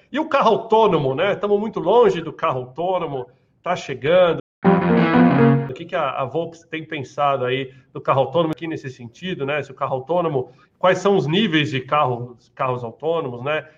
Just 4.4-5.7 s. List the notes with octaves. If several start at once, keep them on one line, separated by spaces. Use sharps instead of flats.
F2 G3
F2
A#3
E3
F2 B3
C#3
A#3